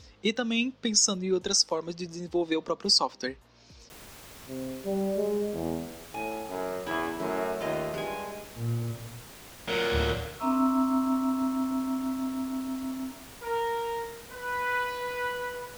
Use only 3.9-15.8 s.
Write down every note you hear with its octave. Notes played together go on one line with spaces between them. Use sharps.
C3
G3
G#3
E2
A2 G#5
F#2
E2 E4 E5
F#2 A3
D#2 F4 D#5
G2 G#3 G#5
A#2
A#2 F#3 A#4
D2 A2
C4 D4 E5 A#5 C#6 E6
A#4
B4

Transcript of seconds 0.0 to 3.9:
e também pensando em outras formas de desenvolver o próprio software.